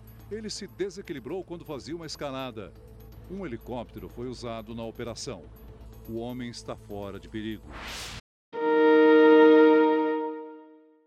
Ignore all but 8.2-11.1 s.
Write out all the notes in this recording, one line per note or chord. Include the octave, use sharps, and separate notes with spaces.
D#4 A#4